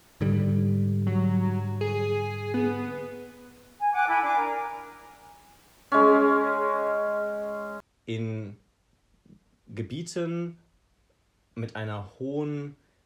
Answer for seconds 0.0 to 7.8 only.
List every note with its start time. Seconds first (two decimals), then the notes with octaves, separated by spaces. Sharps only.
0.21 G#2 D3 G3
1.07 F#3
1.81 G#4
2.54 B3
3.80 G#5
3.93 F#5 G#5 D6 F#6
4.08 E4 A4 G#5 B5
4.22 D4 G#5 D6
4.35 A#4
5.92 G#3 C#4